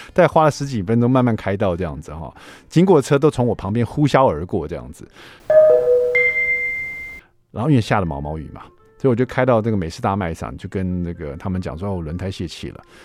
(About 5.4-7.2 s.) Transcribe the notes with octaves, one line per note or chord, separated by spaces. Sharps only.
D#5
B4
C7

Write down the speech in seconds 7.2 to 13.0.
然后因为下了毛毛雨嘛，所以我就开到这个美式大卖场，就跟那个他们讲说，我轮胎泄气了。